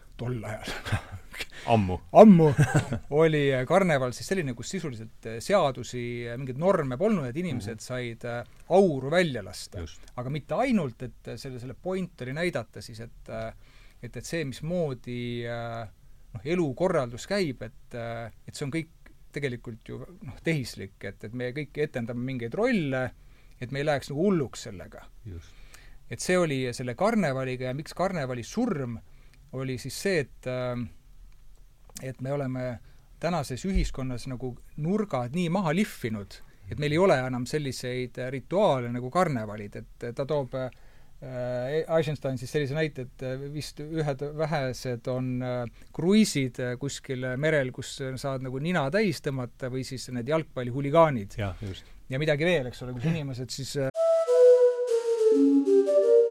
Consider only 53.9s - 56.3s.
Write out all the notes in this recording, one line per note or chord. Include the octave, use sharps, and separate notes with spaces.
E5
B4
A#4
A4
C#4
G4
D5
A#4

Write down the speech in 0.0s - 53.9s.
tol ajal ammu ammu oli karneval siis selline, kus sisuliselt seadusi, mingeid norme polnud, et inimesed -hmm. said auru välja lasta. aga mitte ainult, et selle, selle point oli näidata siis, et et, et see, mismoodi noh, elukorraldus käib, et, et see on kõik tegelikult ju noh, tehislik, et, et me kõik etendame mingeid rolle, et me ei läheks nagu hulluks sellega. et see oli selle karnevaliga ja miks karnevali surm oli siis see, et äh, et me oleme tänases ühiskonnas nagu nurgad nii maha lihvinud, et meil ei ole enam selliseid rituaale nagu karnevalid, et ta toob äh, Eisenstein siis sellise näite, et vist ühed vähesed on äh, kruiisid kuskil merel, kus saad nagu nina täis tõmmata või siis need jalgpallihuligaanid. ja midagi veel, eks ole, kus inimesed siis